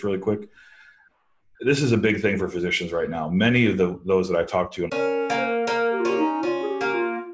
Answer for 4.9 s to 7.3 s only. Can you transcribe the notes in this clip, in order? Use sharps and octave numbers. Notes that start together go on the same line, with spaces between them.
C#4 A#4
A#3 A#4
C5
A#4
A#3 A#4
G4
F4
C#4 G4
D#4
C#4 F4
G#4
G4
A#3 G4
F4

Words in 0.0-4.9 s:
really quick this is a big thing for physicians right now. Many of the those that I talk to in